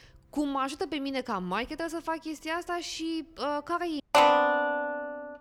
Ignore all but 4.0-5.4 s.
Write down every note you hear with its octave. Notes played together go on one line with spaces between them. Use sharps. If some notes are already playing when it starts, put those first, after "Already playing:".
B3 C4 D4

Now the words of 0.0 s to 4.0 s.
Cum mă ajută pe mine ca marketer să fac chestia asta și uh, care e